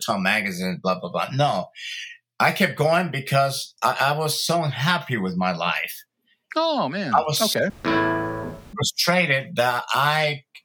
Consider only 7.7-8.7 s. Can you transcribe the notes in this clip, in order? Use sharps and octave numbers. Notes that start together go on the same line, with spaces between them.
E2 A2 E4